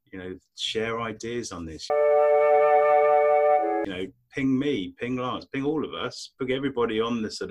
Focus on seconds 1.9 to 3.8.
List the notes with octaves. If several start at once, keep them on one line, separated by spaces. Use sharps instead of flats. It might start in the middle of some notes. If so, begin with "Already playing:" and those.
Already playing: A4 D5 F#5
E4 G#4 C#5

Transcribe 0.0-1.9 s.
You know, share ideas on this.